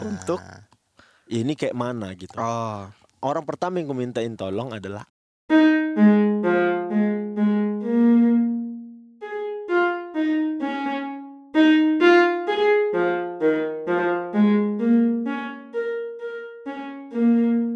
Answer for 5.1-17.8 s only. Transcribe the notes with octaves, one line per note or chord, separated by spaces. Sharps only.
D#4
G#3
F3
G#3
G#3
A#3
G#4
F4
D#4
C#4
D#4
F4
G#4
F3
D#3
F3
G#3
A#3
C#4
A#4
A#4
C#4
A#3